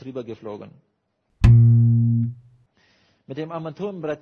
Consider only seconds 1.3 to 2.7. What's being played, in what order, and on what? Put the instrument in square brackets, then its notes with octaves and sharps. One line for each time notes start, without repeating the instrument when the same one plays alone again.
[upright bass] A#2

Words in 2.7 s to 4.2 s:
Mit dem Armaturenbrett,